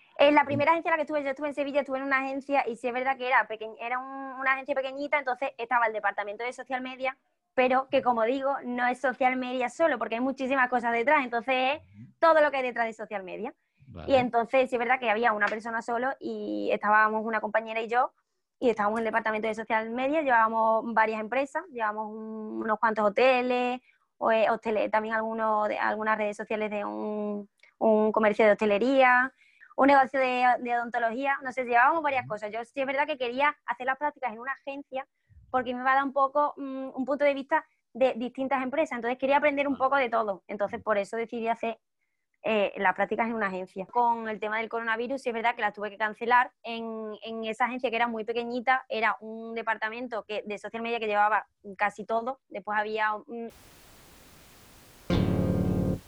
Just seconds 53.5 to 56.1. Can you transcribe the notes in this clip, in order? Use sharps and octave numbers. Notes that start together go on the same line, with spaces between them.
D1 F#2 A2 F3